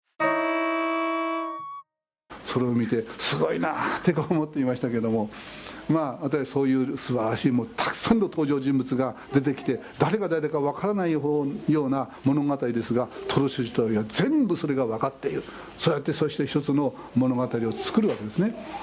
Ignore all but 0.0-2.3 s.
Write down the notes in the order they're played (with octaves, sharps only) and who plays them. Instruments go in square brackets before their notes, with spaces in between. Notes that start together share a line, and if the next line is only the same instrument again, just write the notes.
[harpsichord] D#4 C#5 [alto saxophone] E4 [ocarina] C#6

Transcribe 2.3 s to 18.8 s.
それを見てすごいなってこう思っていましたけども。まあ私そういう素晴らしいもうたくさんの登場人物が出てきて誰が誰かわからないような物語ですがトルストイは全部それが分かっている。そうやってそして一つの物語を作るわけですね。